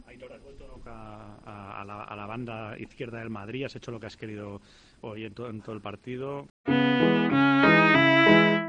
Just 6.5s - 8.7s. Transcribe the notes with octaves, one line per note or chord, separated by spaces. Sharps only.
C#3 B3
E3 G#3
C#3 C#4
E3 G#3 D#4
C#3 E4
E3 G#3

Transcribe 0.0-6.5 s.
Aitor, has vuelto a, a- a la, a la banda izquierda del Madrid, has hecho lo que has querido hoy en, to- en todo el partido.